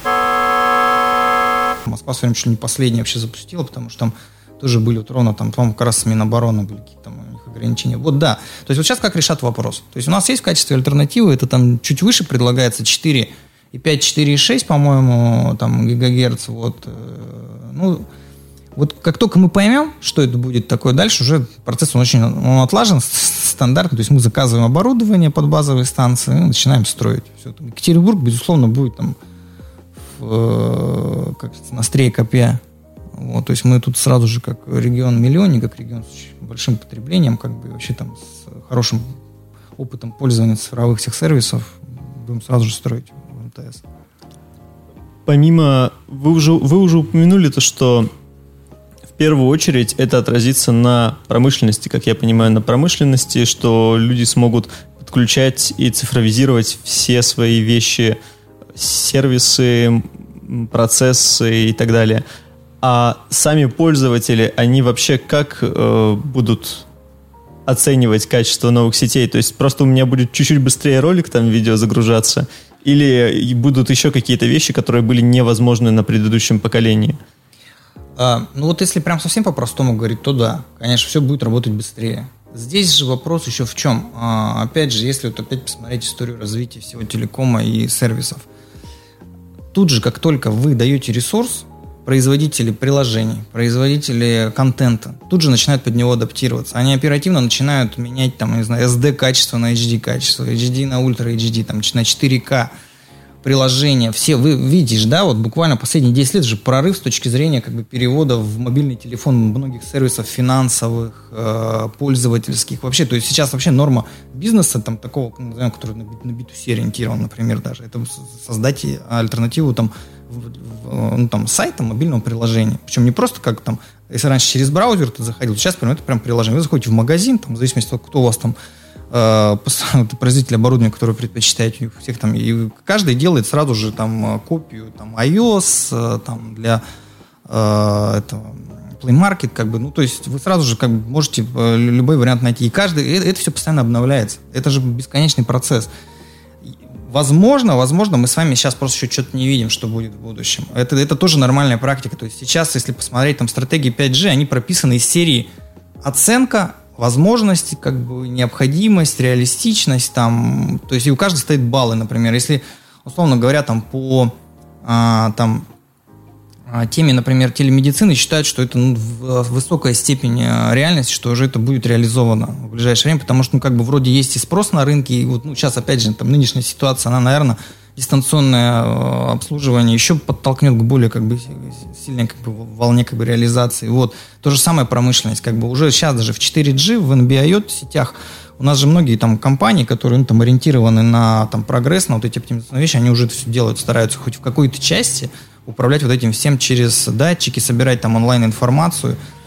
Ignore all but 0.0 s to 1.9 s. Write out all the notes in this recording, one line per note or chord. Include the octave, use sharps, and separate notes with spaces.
B3 A4 C#5 C6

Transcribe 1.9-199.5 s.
Москва в свое время чуть ли не последняя вообще запустила, потому что там тоже были вот ровно там, по-моему, как раз с Минобороны были какие-то там ограничения. Вот да. То есть вот сейчас как решат вопрос? То есть у нас есть в качестве альтернативы, это там чуть выше предлагается 4 и 5, 4 и 6, по-моему, там гигагерц. Вот, э, ну, вот как только мы поймем, что это будет такое дальше, уже процесс он очень он отлажен, стандартный. То есть мы заказываем оборудование под базовые станции, и начинаем строить. Все. Екатеринбург, безусловно, будет там в, э, как на стрее копья вот, то есть мы тут сразу же как регион миллионник, как регион с большим потреблением, как бы вообще там с хорошим опытом пользования цифровых всех сервисов будем сразу же строить в МТС. Помимо, вы уже, вы уже упомянули то, что в первую очередь это отразится на промышленности, как я понимаю, на промышленности, что люди смогут подключать и цифровизировать все свои вещи сервисы, процессы и так далее. А сами пользователи, они вообще как э, будут оценивать качество новых сетей? То есть просто у меня будет чуть-чуть быстрее ролик там видео загружаться, или будут еще какие-то вещи, которые были невозможны на предыдущем поколении? А, ну вот если прям совсем по-простому говорить, то да, конечно, все будет работать быстрее. Здесь же вопрос еще в чем? А, опять же, если вот опять посмотреть историю развития всего телекома и сервисов, тут же, как только вы даете ресурс, производители приложений, производители контента тут же начинают под него адаптироваться. Они оперативно начинают менять, там, не знаю, SD качество на HD качество, HD на Ultra HD, там, на 4К приложения, все, вы видишь, да, вот буквально последние 10 лет же прорыв с точки зрения как бы перевода в мобильный телефон многих сервисов финансовых, э, пользовательских, вообще, то есть сейчас вообще норма бизнеса, там, такого, назовем, который на, на B2C ориентирован, например, даже, это создать альтернативу там, ну, там, сайта мобильного приложения, причем не просто как там, если раньше через браузер ты заходил, сейчас прям это прям приложение, вы заходите в магазин, там, в зависимости от того, кто у вас там э, производитель оборудования, который предпочитаете, у всех там, и каждый делает сразу же там копию там iOS, э, там для э, этого Play Market, как бы, ну, то есть вы сразу же как бы можете э, любой вариант найти. И каждый, это, это все постоянно обновляется. Это же бесконечный процесс. Возможно, возможно, мы с вами сейчас просто еще что-то не видим, что будет в будущем. Это, это тоже нормальная практика. То есть сейчас, если посмотреть там стратегии 5G, они прописаны из серии оценка, возможности, как бы необходимость, реалистичность, там, то есть и у каждого стоит баллы, например, если, условно говоря, там по а, там теме, например, телемедицины считают, что это ну, высокая степень а, реальности, что уже это будет реализовано в ближайшее время, потому что, ну, как бы вроде есть и спрос на рынке, и вот, ну, сейчас, опять же, там, нынешняя ситуация, она, наверное, дистанционное э, обслуживание еще подтолкнет к более как бы сильной как бы, волне как бы реализации. Вот. То же самое промышленность. Как бы уже сейчас даже в 4G, в NB-IoT сетях у нас же многие там компании, которые ну, там ориентированы на там, прогресс, на вот эти оптимизационные вещи, они уже это все делают, стараются хоть в какой-то части управлять вот этим всем через датчики, собирать там онлайн-информацию.